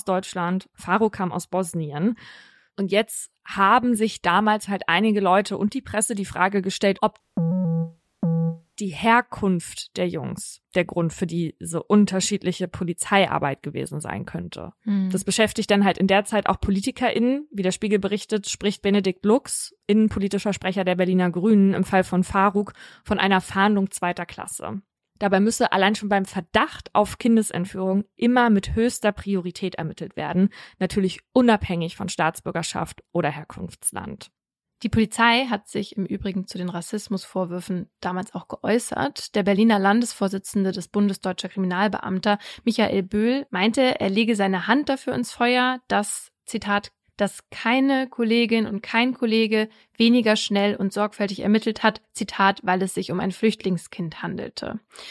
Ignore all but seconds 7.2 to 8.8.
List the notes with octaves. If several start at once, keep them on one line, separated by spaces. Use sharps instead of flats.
E3
F#3
E3
E3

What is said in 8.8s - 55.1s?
die Herkunft der Jungs der Grund für diese unterschiedliche Polizeiarbeit gewesen sein könnte. Mhm. Das beschäftigt dann halt in der Zeit auch PolitikerInnen. Wie der Spiegel berichtet, spricht Benedikt Lux, innenpolitischer Sprecher der Berliner Grünen, im Fall von Faruk von einer Fahndung zweiter Klasse. Dabei müsse allein schon beim Verdacht auf Kindesentführung immer mit höchster Priorität ermittelt werden, natürlich unabhängig von Staatsbürgerschaft oder Herkunftsland. Die Polizei hat sich im Übrigen zu den Rassismusvorwürfen damals auch geäußert. Der Berliner Landesvorsitzende des Bundes Deutscher Kriminalbeamter, Michael Böhl, meinte, er lege seine Hand dafür ins Feuer, dass, Zitat, dass keine Kollegin und kein Kollege weniger schnell und sorgfältig ermittelt hat, Zitat, weil es sich um ein Flüchtlingskind handelte.